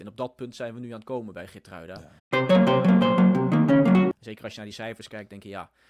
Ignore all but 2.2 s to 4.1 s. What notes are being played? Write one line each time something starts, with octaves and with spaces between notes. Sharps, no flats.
C3 C5
F#3 C#5
A#3
C3 C5
F#3 A#3
A#2 C5
F#3 A#3
C3
D#3 A#3
C#3 C#4
F#3 A#3
F#4